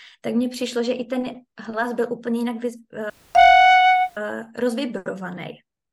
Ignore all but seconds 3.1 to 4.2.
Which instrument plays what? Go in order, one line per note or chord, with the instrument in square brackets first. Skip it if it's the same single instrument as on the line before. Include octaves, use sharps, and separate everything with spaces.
[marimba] F5 [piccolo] F#5